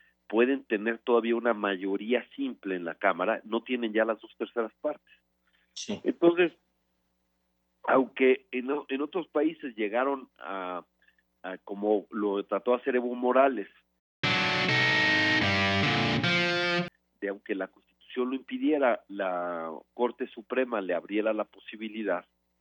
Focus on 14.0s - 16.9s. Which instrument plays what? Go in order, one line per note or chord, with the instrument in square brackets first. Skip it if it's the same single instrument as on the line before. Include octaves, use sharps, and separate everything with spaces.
[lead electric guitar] F#3 D4
D#4 A4
G2 G3
A#2 D3
F3